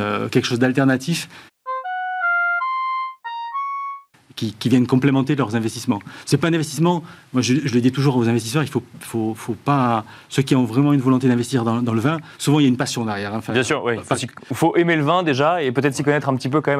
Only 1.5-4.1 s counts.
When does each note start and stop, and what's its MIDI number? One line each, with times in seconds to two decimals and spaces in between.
1.67 1.79 72
1.84 2.19 78
2.22 2.57 77
2.61 3.08 84
3.25 3.47 82
3.53 3.96 85